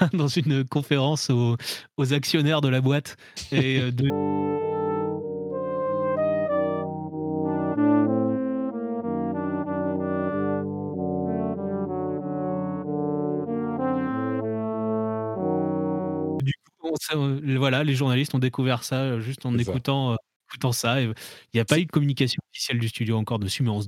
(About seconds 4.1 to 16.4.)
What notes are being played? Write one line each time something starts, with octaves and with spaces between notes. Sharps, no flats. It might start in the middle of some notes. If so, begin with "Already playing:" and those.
Already playing: G2 D3 A4
G2 D#3
F#2 D3 A#4
C5
G2 D#3
D#5
F#2 D#3 D5
F#2 D#3
D4
A2 D4
C4
A2
A#3
F#2 D#3 A#3
D4
F#2 D#3 D4
D4
G2 D3
F#2 D3
A3
F#2 D3 G3
F#3
F#2 D3 F#3
F#2 D3
F#2 D3 A#3
C4
A2
A3
A2
F#2 D#3 F#3
F#2 D#3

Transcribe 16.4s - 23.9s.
du coup, voilà, les journalistes ont découvert ça juste en écoutant, écoutant ça. Il n'y a pas eu de communication officielle du studio encore dessus, mais on se